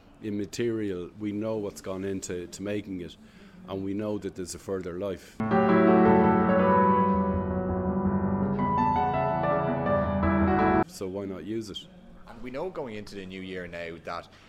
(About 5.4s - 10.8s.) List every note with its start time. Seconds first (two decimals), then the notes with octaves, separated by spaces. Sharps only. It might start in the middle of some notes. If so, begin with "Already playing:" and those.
Already playing: A2
5.51 F#3 G4
5.69 F#3 E4
5.87 A3 F#4
6.05 G2 A4
6.24 G2 A4
6.42 F#3
6.49 C#5
6.59 G2 B4
6.78 F#3
6.96 G2
7.14 G1
7.33 G1
7.50 F#3
7.69 G1
7.87 G2
8.05 G1
8.23 G2
8.41 C#3
8.59 E2 B5
8.77 E2 A5
8.96 C#3 F#5
9.14 C#3 E5
9.32 E3
9.43 D5
9.50 C#3 E5
9.67 E2
9.86 G2 D5
10.04 G2
10.23 G1 E4
10.41 G1
10.47 F#4
10.59 A3 E4